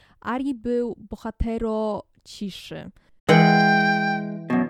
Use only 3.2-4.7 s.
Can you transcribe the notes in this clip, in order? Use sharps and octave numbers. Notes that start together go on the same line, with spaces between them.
E3 G#3 F#5 G5
F#2 B2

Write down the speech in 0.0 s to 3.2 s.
Ari był bohatero ciszy.